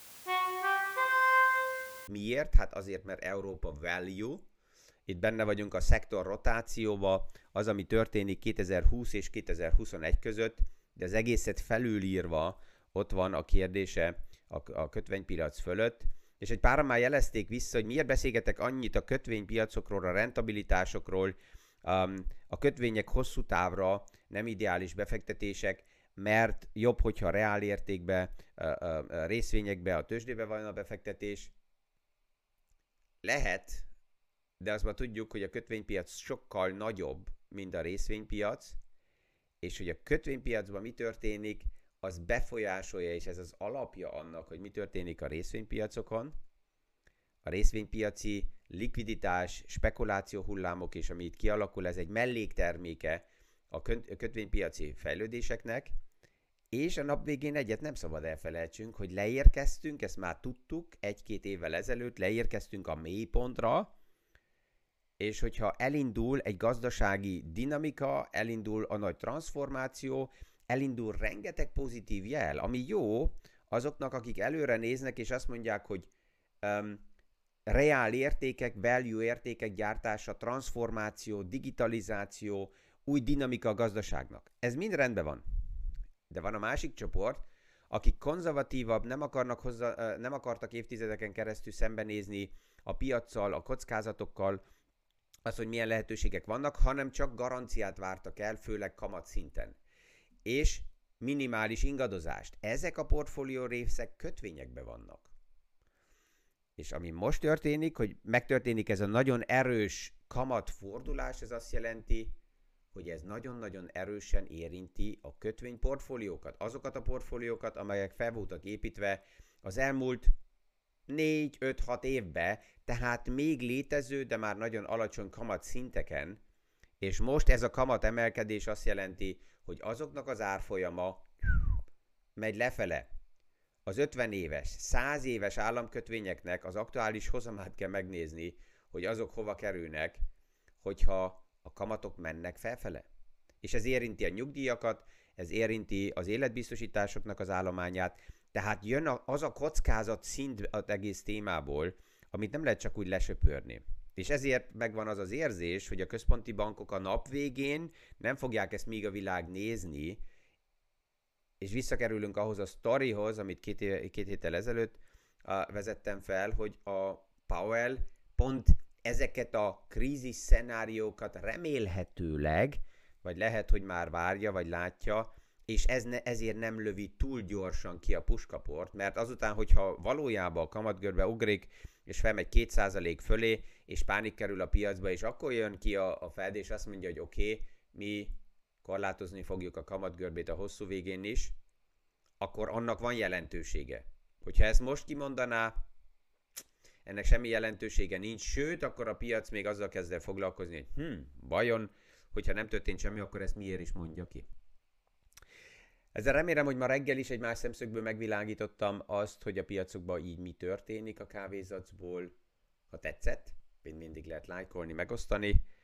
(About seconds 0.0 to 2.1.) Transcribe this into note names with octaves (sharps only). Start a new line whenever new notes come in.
F#4
G4
C5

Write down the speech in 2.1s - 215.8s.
Miért? Hát azért, mert Európa value. Itt benne vagyunk a szektor rotációba, az, ami történik 2020 és 2021 között, de az egészet felülírva ott van a kérdése a, a kötvénypiac fölött, és egy páran már jelezték vissza, hogy miért beszélgetek annyit a kötvénypiacokról, a rentabilitásokról, a kötvények hosszú távra nem ideális befektetések, mert jobb, hogyha reál értékbe, részvényekbe, a tőzsdébe van a befektetés. Lehet, de azt már tudjuk, hogy a kötvénypiac sokkal nagyobb, mint a részvénypiac, és hogy a kötvénypiacban mi történik, az befolyásolja, és ez az alapja annak, hogy mi történik a részvénypiacokon. A részvénypiaci likviditás, spekuláció hullámok, és ami itt kialakul, ez egy mellékterméke a kötvénypiaci fejlődéseknek, és a nap végén egyet nem szabad elfelejtsünk, hogy leérkeztünk, ezt már tudtuk egy-két évvel ezelőtt, leérkeztünk a mélypontra, és hogyha elindul egy gazdasági dinamika, elindul a nagy transformáció, elindul rengeteg pozitív jel, ami jó azoknak, akik előre néznek, és azt mondják, hogy um, reál értékek, value értékek gyártása, transformáció, digitalizáció, új dinamika a gazdaságnak. Ez mind rendben van. De van a másik csoport, akik konzervatívabb, nem, akarnak hozzá, nem akartak évtizedeken keresztül szembenézni a piaccal, a kockázatokkal, az, hogy milyen lehetőségek vannak, hanem csak garanciát vártak el, főleg kamat szinten. És minimális ingadozást. Ezek a portfólió részek kötvényekbe vannak. És ami most történik, hogy megtörténik ez a nagyon erős kamatfordulás, ez azt jelenti, hogy ez nagyon-nagyon erősen érinti a kötvényportfóliókat, azokat a portfóliókat, amelyek fel voltak építve az elmúlt 4-5-6 évbe, tehát még létező, de már nagyon alacsony kamat szinteken, és most ez a kamat emelkedés azt jelenti, hogy azoknak az árfolyama megy lefele, az 50 éves, 100 éves államkötvényeknek az aktuális hozamát kell megnézni, hogy azok hova kerülnek, hogyha a kamatok mennek felfele. És ez érinti a nyugdíjakat, ez érinti az életbiztosításoknak az állományát, tehát jön az a kockázat szint az egész témából, amit nem lehet csak úgy lesöpörni. És ezért megvan az az érzés, hogy a központi bankok a nap végén nem fogják ezt még a világ nézni, és visszakerülünk ahhoz a sztorihoz, amit két, két héttel ezelőtt vezettem fel, hogy a Powell pont ezeket a krízis szenáriókat remélhetőleg, vagy lehet, hogy már várja, vagy látja, és ez ne, ezért nem lövi túl gyorsan ki a puskaport, mert azután, hogyha valójában a kamatgörbe ugrik, és felmegy 2% fölé, és pánik kerül a piacba, és akkor jön ki a, a Fed, és azt mondja, hogy oké, okay, mi korlátozni fogjuk a kamatgörbét a hosszú végén is, akkor annak van jelentősége. Hogyha ezt most kimondaná, ennek semmi jelentősége nincs, sőt, akkor a piac még azzal kezd el foglalkozni, hogy hm, vajon, hogyha nem történt semmi, akkor ezt miért is mondja ki. Ezzel remélem, hogy ma reggel is egy más szemszögből megvilágítottam azt, hogy a piacokban így mi történik a kávézacból. Ha tetszett, mint mindig lehet lájkolni, megosztani.